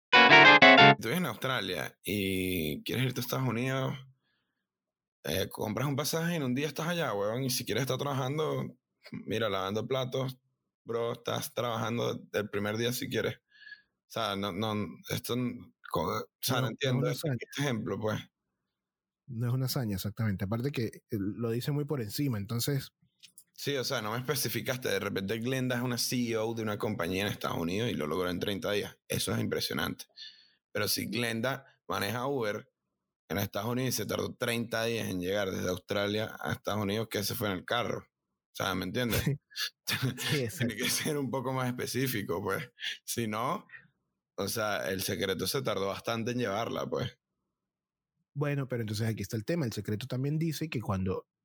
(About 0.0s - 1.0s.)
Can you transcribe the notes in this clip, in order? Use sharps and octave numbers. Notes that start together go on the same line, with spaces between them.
A#3 C#4 F#4 B4
D3 E4 F#4 A#4
D3 D4 G#4 C5
C4 G#4 C#5 E5 F#5
C#3 G#3 F#4 A4 F5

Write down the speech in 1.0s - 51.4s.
tú vives en Australia y quieres irte a Estados Unidos, eh, compras un pasaje y en un día estás allá, weón. Y si quieres estar trabajando, mira, lavando platos, bro, estás trabajando el primer día si quieres. O sea, no, no, esto, o sea, no, entiendo este ejemplo, pues. No es una hazaña, exactamente. Aparte que eh, lo dice muy por encima, entonces... Sí, o sea, no me especificaste. De repente Glenda es una CEO de una compañía en Estados Unidos y lo logró en 30 días. Eso es impresionante. Pero si Glenda maneja Uber en Estados Unidos y se tardó 30 días en llegar desde Australia a Estados Unidos, que se fue en el carro. O sea, ¿me entiendes? Tiene que ser un poco más específico, pues. Si no, o sea, el secreto se tardó bastante en llevarla, pues. Bueno, pero entonces aquí está el tema. El secreto también dice que cuando